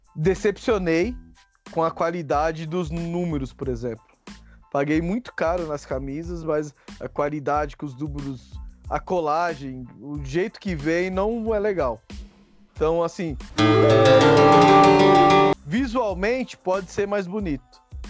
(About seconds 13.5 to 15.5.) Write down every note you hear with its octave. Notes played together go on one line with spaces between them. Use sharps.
A2 D#4
G4
D5
C3 C#5
C#3 C5
D3 A#4
G3 A4
F3 G#4
G3
F#3 G4
F#3 G4
G3 F#4
G3 F4
F#3 G4